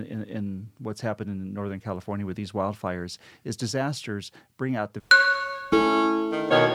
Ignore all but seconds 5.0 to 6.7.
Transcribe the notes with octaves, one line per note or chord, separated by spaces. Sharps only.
C#5 F#6
C#4 E4 A4
D#3
B2 D#3 A#3 C#5